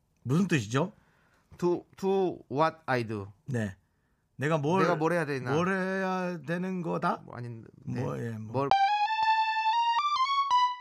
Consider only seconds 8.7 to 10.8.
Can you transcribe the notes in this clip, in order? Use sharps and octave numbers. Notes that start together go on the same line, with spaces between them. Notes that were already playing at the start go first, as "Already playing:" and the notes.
G5
G#5
A5
A5
A#5
D6
C6
C#6
B5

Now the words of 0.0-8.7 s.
무슨 뜻이죠? Do, do what I do. 네. 내가 뭘 내가 뭘 해야 되나? 뭘 해야 되는 거다? 뭐 아닌 네. 뭐, 예, 뭐. 뭘,